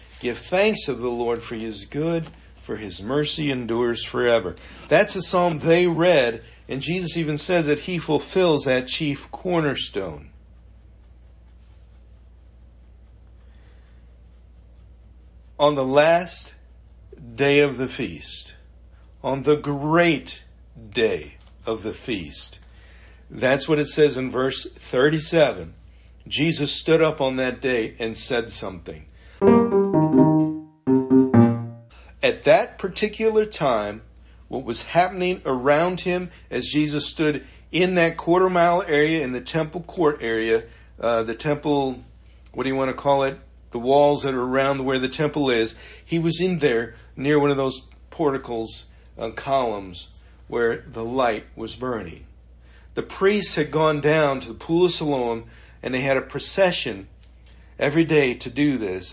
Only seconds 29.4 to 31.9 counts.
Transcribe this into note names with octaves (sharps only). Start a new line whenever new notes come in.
G3
A#3
G3
D#3
C3
D#3
C3
C3
A#2